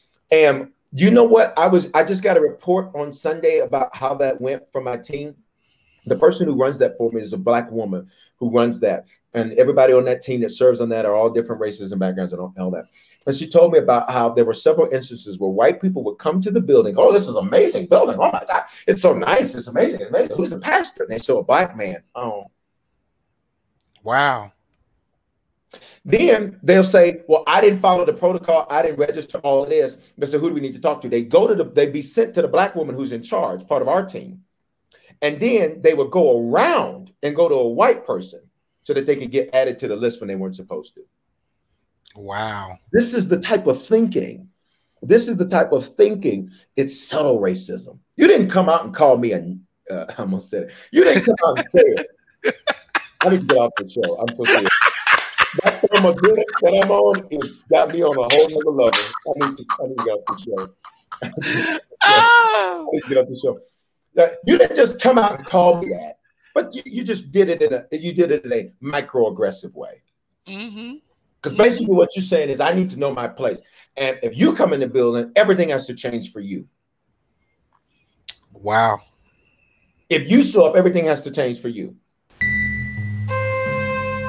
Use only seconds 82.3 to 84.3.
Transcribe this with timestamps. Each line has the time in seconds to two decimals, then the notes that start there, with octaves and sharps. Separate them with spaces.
82.41 D#1 B2 G#3 B6
82.97 G#2
83.29 C5
83.66 G1 C#3 G#3